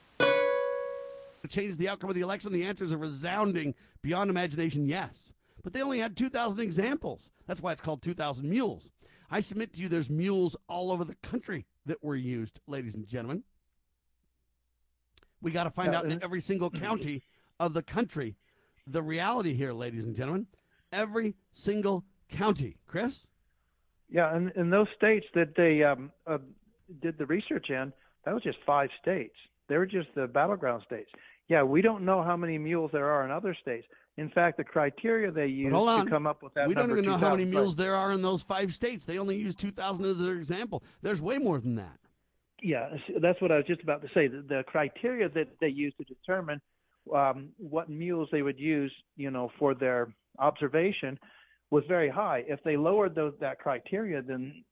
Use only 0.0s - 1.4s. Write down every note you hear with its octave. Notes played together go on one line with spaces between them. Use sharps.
B4 C#5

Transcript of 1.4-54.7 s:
have changed the outcome of the election. The answers are resounding, beyond imagination, yes. But they only had 2,000 examples. That's why it's called 2,000 Mules. I submit to you there's mules all over the country that were used, ladies and gentlemen. We got to find out in every single county of the country the reality here, ladies and gentlemen. Every single county. Chris? Yeah, and in those states that they um, uh, did the research in, that was just five states. They were just the battleground states. Yeah, we don't know how many mules there are in other states. In fact, the criteria they used to come up with that we don't even know how many 2000 mules there are in those five states. They only use 2,000 as their example. There's way more than that. Yeah, that's what I was just about to say. The, the criteria that they used to determine um, what mules they would use, you know, for their observation was very high. If they lowered those that criteria, then